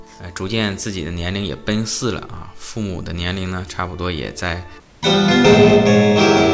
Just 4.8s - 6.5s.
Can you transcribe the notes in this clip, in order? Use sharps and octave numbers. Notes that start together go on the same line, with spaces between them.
F3 G3 F#5 B5
B3 F4
A#1 G#2 C4 D#4 A4
G#2 C#5
D#3 F#3 E4 G4 A#4
F#2 E4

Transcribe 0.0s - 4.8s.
呃，逐渐自己的年龄也奔四了啊，父母的年龄呢差不多也在